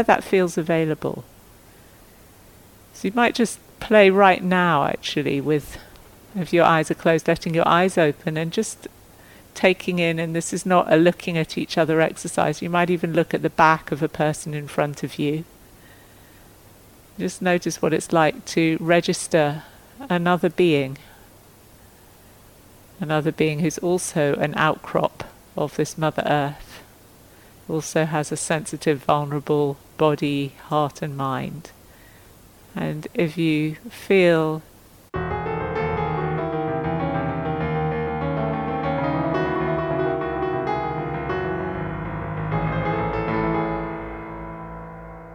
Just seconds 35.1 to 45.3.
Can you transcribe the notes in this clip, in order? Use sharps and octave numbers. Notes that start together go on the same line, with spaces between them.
E1 F#4
E1 G#4
D#3 A4
E1 C5
D#2 A4
E1
G#4
D#3
D#3 F#4
D#3 E4
D#3
C3
E2
D#3 C#4
C3
C3
D#3
D#2
D#3
D#2
D#2
D#3 C#4
D#3 A3
D#3 A3
D#3 C4
D#2 C#4
C#3
D#4
E3
E4
D#2 F#4
D#2 E4
D#2 F#4
E4
D#2 F#4
C#3 E4
F#4
D#3 E4
C#2 F#4
D#3 E4
F#4
C3 E4
C#2 G#4
D#3
C#2
C#2
F#2 F#4
E3
F#2
G#1
G#1
G#1
G#1
G#1
A1 G#4
A1
C5
E3 G#4
A4
A1
A1 A4
A2
A4
E3
G#4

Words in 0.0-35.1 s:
that feels available. So you might just play right now, actually, with if your eyes are closed, letting your eyes open and just taking in, and this is not a looking at each other exercise. You might even look at the back of a person in front of you. Just notice what it's like to register another being another being who's also an outcrop of this Mother Earth, also has a sensitive, vulnerable body, heart, and mind. And if you feel